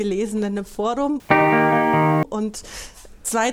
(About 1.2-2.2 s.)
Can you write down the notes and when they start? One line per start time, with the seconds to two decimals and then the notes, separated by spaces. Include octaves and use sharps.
1.30 D#3 D#4 G4
1.52 A#3
1.72 A#3
1.93 D#3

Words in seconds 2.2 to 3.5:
und zwei